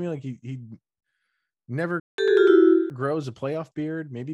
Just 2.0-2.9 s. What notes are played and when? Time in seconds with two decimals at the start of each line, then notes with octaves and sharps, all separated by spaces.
2.18 G4 A4
2.28 F#4 G#4
2.37 F4 G4
2.47 E4 F#4